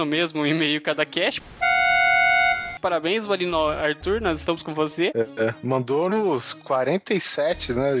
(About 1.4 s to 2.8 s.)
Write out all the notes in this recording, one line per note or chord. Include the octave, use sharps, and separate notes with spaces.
F5 F#5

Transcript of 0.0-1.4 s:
mesmo um e-mail cada cast.